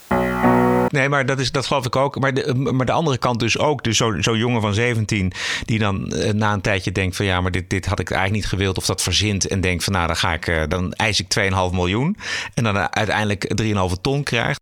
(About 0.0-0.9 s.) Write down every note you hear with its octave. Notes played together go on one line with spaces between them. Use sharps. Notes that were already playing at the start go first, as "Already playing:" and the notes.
B1
B2 F#3 B3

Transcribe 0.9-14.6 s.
Nee, maar dat, is, dat geloof ik ook. Maar de, maar de andere kant dus ook. Dus zo'n zo jongen van 17 die dan uh, na een tijdje denkt van... ja, maar dit, dit had ik eigenlijk niet gewild. Of dat verzint en denkt van nou, dan ga ik... Uh, dan eis ik 2,5 miljoen. En dan uh, uiteindelijk 3,5 ton krijgt.